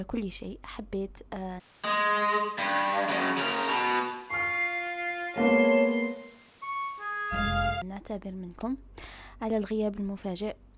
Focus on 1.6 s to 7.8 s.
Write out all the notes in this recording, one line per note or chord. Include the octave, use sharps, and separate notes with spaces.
G#3
G2
F#2 C#3
C#3 A#4
B2
F4 C#6 F6 C7
G#3 A#3 B3 C#5 A5 C6
C#6
G#4
F1 G#3 F5